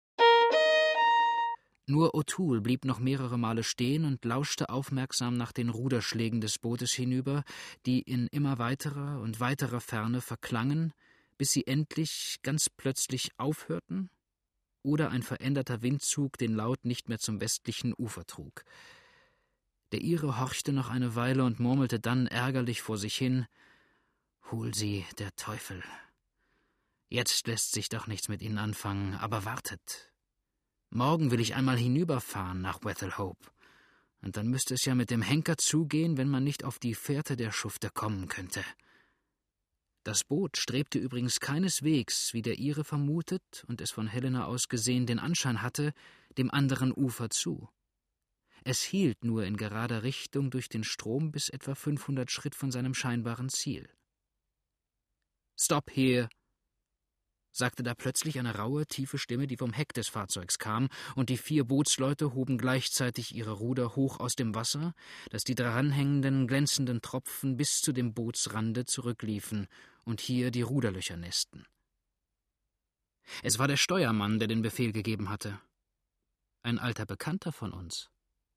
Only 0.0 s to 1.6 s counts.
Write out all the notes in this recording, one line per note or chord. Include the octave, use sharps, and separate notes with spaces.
A#4
D#5
A#5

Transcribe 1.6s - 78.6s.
nur O'Toole blieb noch mehrere Male stehen und lauschte aufmerksam nach den Ruderschlägen des Bootes hinüber, die in immer weiterer und weiterer Ferne verklangen, bis sie endlich ganz plötzlich aufhörten oder ein veränderter Windzug den Laut nicht mehr zum westlichen Ufer trug. Der Ire horchte noch eine Weile und murmelte dann ärgerlich vor sich hin Hol sie, der Teufel. Jetzt lässt sich doch nichts mit ihnen anfangen, aber wartet. Morgen will ich einmal hinüberfahren nach Wethelhope. Und dann müsste es ja mit dem Henker zugehen, wenn man nicht auf die Fährte der Schufte kommen könnte. Das Boot strebte übrigens keineswegs, wie der Ire vermutet und es von Helena aus gesehen den Anschein hatte, dem anderen Ufer zu. Es hielt nur in gerader Richtung durch den Strom bis etwa 500 Schritt von seinem scheinbaren Ziel. Stop here, sagte da plötzlich eine raue, tiefe Stimme, die vom Heck des Fahrzeugs kam, und die vier Bootsleute hoben gleichzeitig ihre Ruder hoch aus dem Wasser, dass die daranhängenden, glänzenden Tropfen bis zu dem Bootsrande zurückliefen und hier die Ruderlöcher nässten. Es war der Steuermann, der den Befehl gegeben hatte. Ein alter Bekannter von uns.